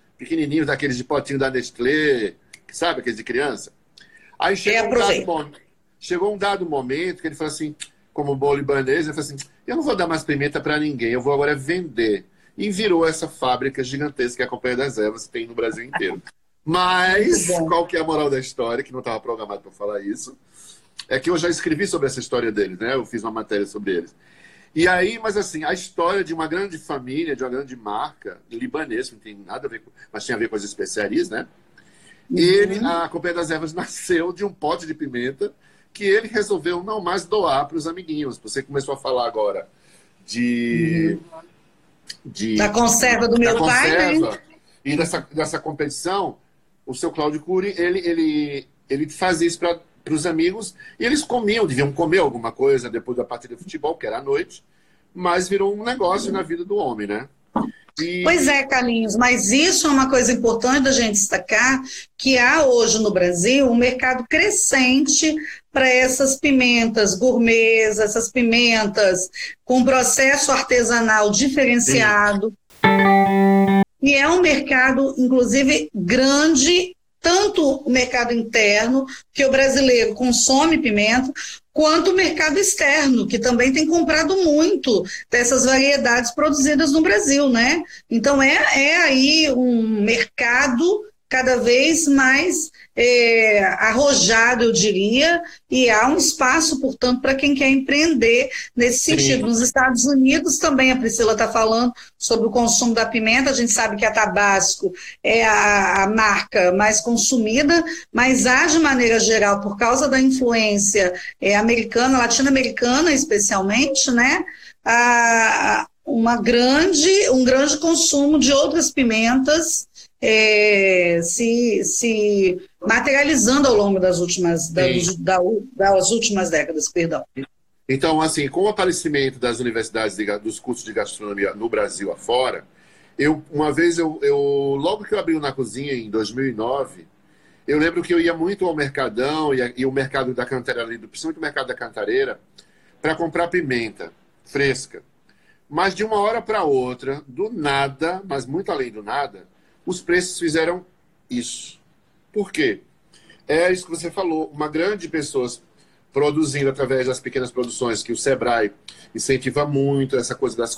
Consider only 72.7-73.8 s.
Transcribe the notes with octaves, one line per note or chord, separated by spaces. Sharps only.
G3 A4
A4
G4
G3
G3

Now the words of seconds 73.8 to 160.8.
e é um mercado, inclusive, grande, tanto o mercado interno, que o brasileiro consome pimenta, quanto o mercado externo, que também tem comprado muito dessas variedades produzidas no Brasil, né? Então é, é aí um mercado cada vez mais é, arrojado, eu diria, e há um espaço, portanto, para quem quer empreender nesse Sim. sentido. Nos Estados Unidos também a Priscila está falando sobre o consumo da pimenta, a gente sabe que a Tabasco é a, a marca mais consumida, mas há, de maneira geral, por causa da influência é, americana, latino-americana especialmente, né? a- uma grande, um grande consumo de outras pimentas é, se, se materializando ao longo das últimas, das, da- das últimas décadas, perdão. Então, assim, com o aparecimento das universidades, de dos cursos de gastronomia no Brasil afora, eu, uma vez, eu, eu, logo que eu abri Na Cozinha, em 2009, eu lembro que eu ia muito ao Mercadão e, e o mercado da Cantareira, principalmente o mercado da Cantareira, para comprar pimenta fresca. Mas de uma hora para outra, do nada, mas muito além do nada, os preços fizeram isso. Por quê? É isso que você falou, uma grande pessoas produzindo através das pequenas produções que o Sebrae incentiva muito, essa coisa das Sim.